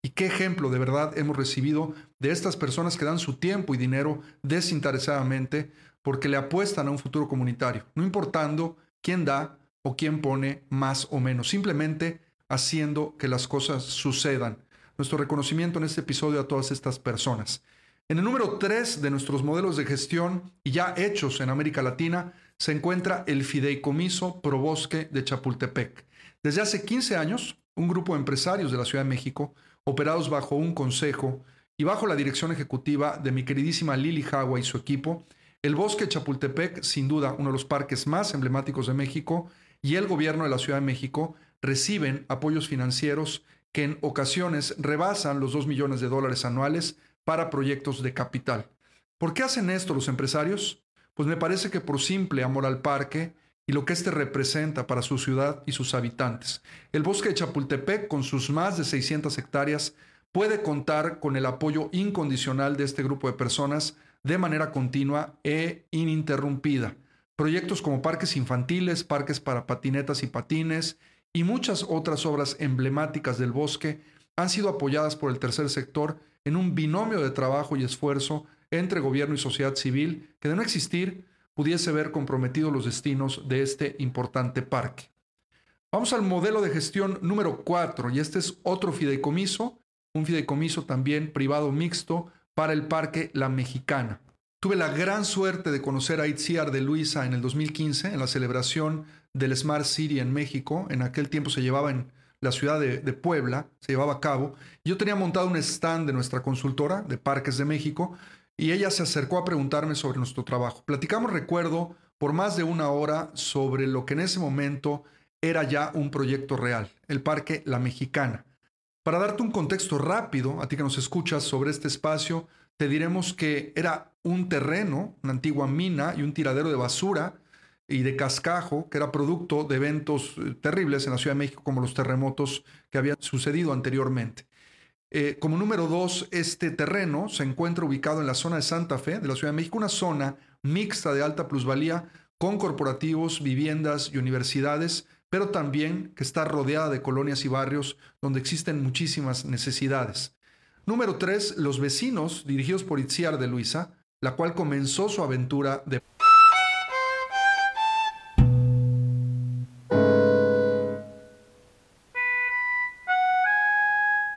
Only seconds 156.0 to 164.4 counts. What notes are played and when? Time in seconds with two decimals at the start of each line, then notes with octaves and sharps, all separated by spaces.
156.21 E6
156.54 F#5
156.90 C5
157.32 G5
157.77 A5
158.38 B2
159.91 G#2 C#3 A3 B4
162.16 B4
162.50 B5
163.08 F#5
163.46 G#5